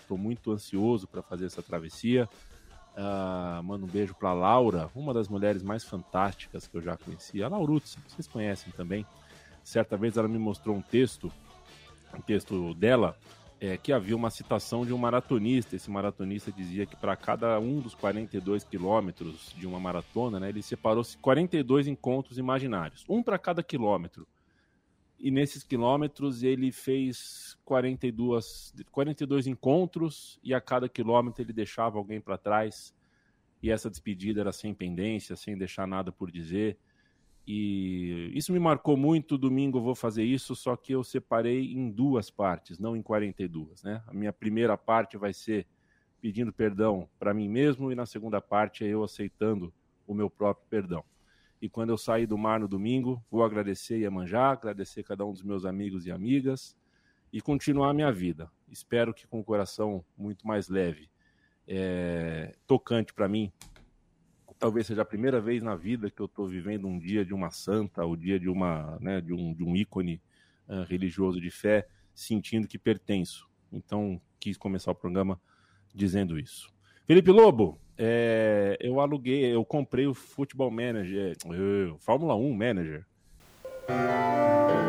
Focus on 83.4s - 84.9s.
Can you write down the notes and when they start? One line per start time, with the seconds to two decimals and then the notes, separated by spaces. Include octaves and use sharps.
83.65 C5
83.88 B2 G4 D#5 F5
84.08 A4 F5 A5 B5
84.30 D4
84.44 A2
84.68 E3 A3 G#4 A#4 C5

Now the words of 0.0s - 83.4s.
Estou muito ansioso para fazer essa travessia. Uh, mando um beijo para Laura, uma das mulheres mais fantásticas que eu já conheci, a Laurutz, vocês conhecem também. Certa vez ela me mostrou um texto, um texto dela, é, que havia uma citação de um maratonista. Esse maratonista dizia que para cada um dos 42 quilômetros de uma maratona, né, ele separou 42 encontros imaginários, um para cada quilômetro. E nesses quilômetros ele fez 42, 42 encontros e a cada quilômetro ele deixava alguém para trás. E essa despedida era sem pendência, sem deixar nada por dizer. E isso me marcou muito. Domingo eu vou fazer isso, só que eu separei em duas partes, não em 42. Né? A minha primeira parte vai ser pedindo perdão para mim mesmo, e na segunda parte é eu aceitando o meu próprio perdão. E quando eu sair do mar no domingo, vou agradecer Iemanjá, agradecer cada um dos meus amigos e amigas, e continuar a minha vida. Espero que com o coração muito mais leve. É, tocante para mim. Talvez seja a primeira vez na vida que eu estou vivendo um dia de uma santa, o dia de uma, né, de um, de um ícone uh, religioso de fé, sentindo que pertenço. Então quis começar o programa dizendo isso. Felipe Lobo, é, eu aluguei, eu comprei o Futebol Manager, uh, Fórmula 1 Manager